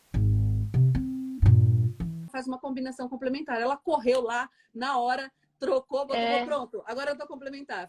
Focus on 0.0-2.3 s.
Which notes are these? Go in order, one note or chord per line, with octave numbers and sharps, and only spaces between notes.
G#1
C3
C4
G2 A#2
E3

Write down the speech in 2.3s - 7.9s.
faz uma combinação complementar. Ela correu lá na hora trocou, botou, é. pronto. Agora eu tô complementar.